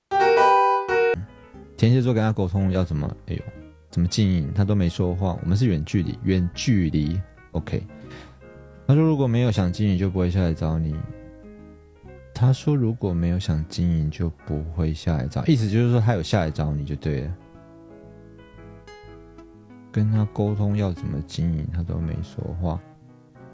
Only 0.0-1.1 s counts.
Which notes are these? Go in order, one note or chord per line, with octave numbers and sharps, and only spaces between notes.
G4
F#4 A#4
G4 B4
F#4 A#4